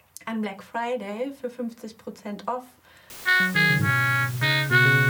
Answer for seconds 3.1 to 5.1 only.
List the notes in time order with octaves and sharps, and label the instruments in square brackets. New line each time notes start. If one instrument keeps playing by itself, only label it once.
[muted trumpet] F#4
[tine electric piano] F#3
[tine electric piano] D#3 [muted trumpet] G#4
[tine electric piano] C#3
G#2
[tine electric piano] B2 [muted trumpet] C#4
[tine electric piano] C#3 [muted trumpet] D#4
[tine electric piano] B2 [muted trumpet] F#4
[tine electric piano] C#3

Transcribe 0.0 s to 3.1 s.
an Black Friday für 50% off,